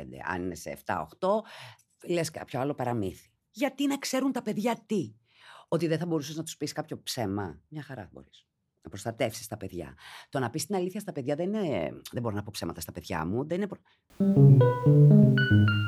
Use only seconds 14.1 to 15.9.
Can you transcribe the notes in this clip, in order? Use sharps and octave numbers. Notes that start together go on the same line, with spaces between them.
G3
C#3
B2
B4
D3
G#3
C3
F#6
G#2
F6